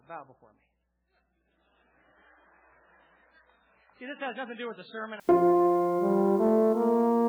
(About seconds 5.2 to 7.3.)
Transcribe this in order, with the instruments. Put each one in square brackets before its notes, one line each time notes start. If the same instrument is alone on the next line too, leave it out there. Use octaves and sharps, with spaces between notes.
[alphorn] F3 [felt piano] F4
[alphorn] G3
A3
A#3